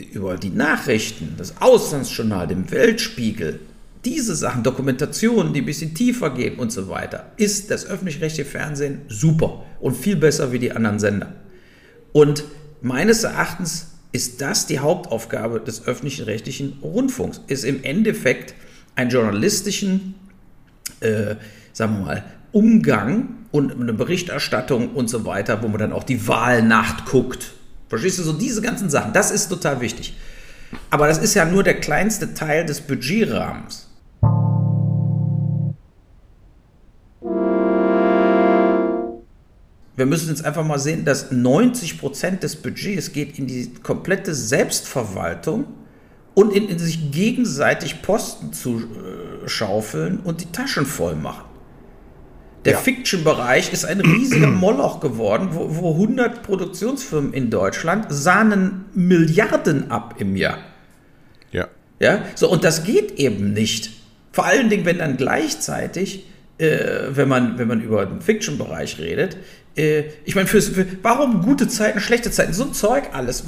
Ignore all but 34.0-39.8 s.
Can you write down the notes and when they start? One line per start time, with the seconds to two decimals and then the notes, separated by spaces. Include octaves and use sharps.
34.23 A2 D3 F3
37.24 G3 A#3 C4 E4 F4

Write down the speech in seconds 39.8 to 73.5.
Wir müssen jetzt einfach mal sehen, dass 90 Prozent des Budgets geht in die komplette Selbstverwaltung und in, in sich gegenseitig Posten zu äh, schaufeln und die Taschen voll machen. Der ja. Fiction-Bereich ist ein riesiger Moloch geworden, wo, wo 100 Produktionsfirmen in Deutschland sahnen Milliarden ab im Jahr. Ja. Ja, so, und das geht eben nicht. Vor allen Dingen, wenn dann gleichzeitig äh, wenn, man, wenn man über den Fiction-Bereich redet. Äh, ich meine, für, für, warum gute Zeiten, schlechte Zeiten, so ein Zeug alles.